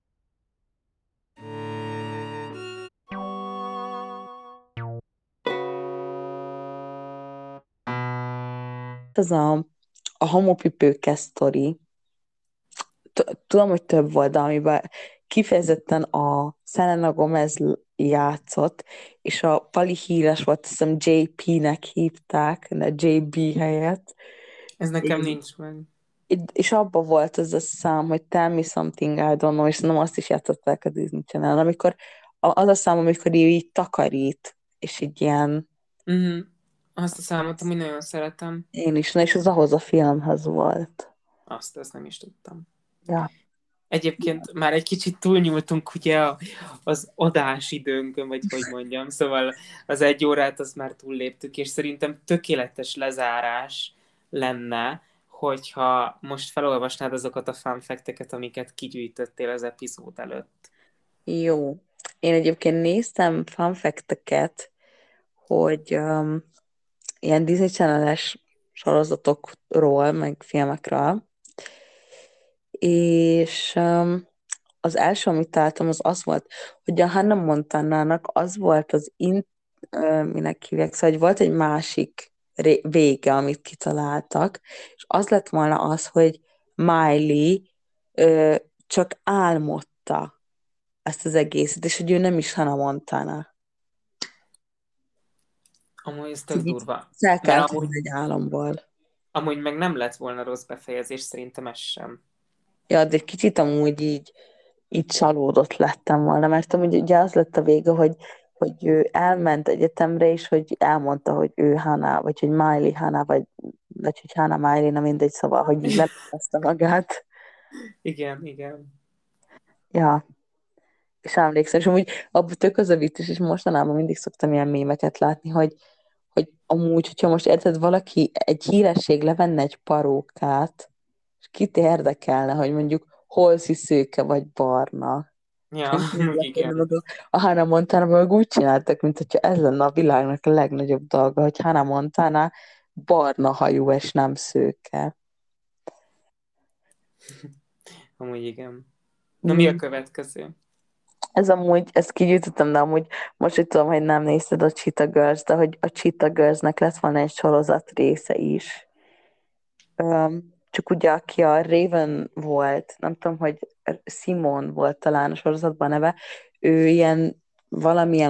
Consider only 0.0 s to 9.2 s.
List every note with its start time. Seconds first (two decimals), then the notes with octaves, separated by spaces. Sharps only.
1.41 A2 D3 A#5
2.53 F#4 F6
3.11 G3 B3 C#6
4.77 A#2
5.47 C#3 F#4 B4
7.87 B2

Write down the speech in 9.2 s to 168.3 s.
az a, a homopipőke sztori, tudom, hogy több volt, de amiben kifejezetten a Selena Gomez játszott, és a Pali híres volt, azt hiszem JP-nek hívták, de JB helyett, Ez nekem Igen. nincs meg. és abban volt az a szám, hogy Tell me something, I don't know, és nem azt is játszották a Disney Channel, amikor az a szám, amikor így takarít, és így ilyen, Uh-huh. Azt a számot, ami nagyon szeretem. én is, na és az ahhoz a filmhez volt. Azt, ezt nem is tudtam. Ja. Egyébként már egy kicsit túlnyúltunk ugye az adásidőnkön, vagy hogy mondjam, szóval az egy órát azt már túlléptük, és szerintem tökéletes lezárás lenne, hogyha most felolvasnád azokat a fanfekteket, amiket kigyűjtöttél az epizód előtt. Jó. Én egyébként néztem fanfekteket, hogy um, ilyen Disney Channel-es sorozatokról, meg filmekről, és um, az első, amit találtam, az az volt, hogy a Hannah Montanának az volt az in, uh, minek hívják, szóval hogy volt egy másik ré- vége, amit kitaláltak, és az lett volna az, hogy Miley uh, csak álmodta ezt az egészet, és hogy ő nem is Hannah Montana. Amúgy ez tök durva. Amúgy- egy álomból. Amúgy meg nem lett volna rossz befejezés, szerintem ez sem. Ja, de kicsit amúgy így, így csalódott lettem volna, mert amúgy ugye az lett a vége, hogy, hogy ő elment egyetemre, és hogy elmondta, hogy ő Hannah, vagy hogy Miley Hannah, vagy, vagy hogy Hannah Miley, nem mindegy, szóval, hogy így lepeszte magát. Igen, igen. Ja. És emlékszem, és amúgy abban tök az a vicces, és mostanában mindig szoktam ilyen mémeket látni, hogy, hogy amúgy, hogyha most érted, valaki, egy híresség levenne egy parókát, kit érdekelne, hogy mondjuk holszi szőke vagy barna. Ja, igen. A Hannah Montana úgy csináltak, mint hogyha ez lenne a világnak a legnagyobb dolga, hogy Hannah Montana barna hajú és nem szőke. Amúgy igen. Na mi a Mm. következő? Ez amúgy, ezt kigyűjtöttem, de amúgy most hogy tudom, hogy nem nézted a Cheetah Girls, de hogy a Cheetah Girls-nek lett volna egy sorozat része is. Öm, csak ugye, aki a Raven volt, nem tudom, hogy Simon volt talán a sorozatban neve, ő ilyen valamilyen